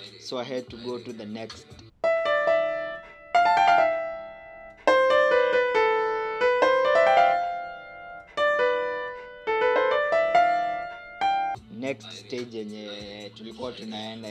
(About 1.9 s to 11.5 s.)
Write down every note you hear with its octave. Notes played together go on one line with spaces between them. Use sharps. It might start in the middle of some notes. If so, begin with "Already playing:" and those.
E5
D5
E5
F5
A5
G5
F5
E5
C5
D5
B4
B4
A4
B4
C5
D5
E5
G5
F5
D5
B4
A4
B4
C5
D5
E5
F5
G5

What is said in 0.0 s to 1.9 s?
so i had to go to the next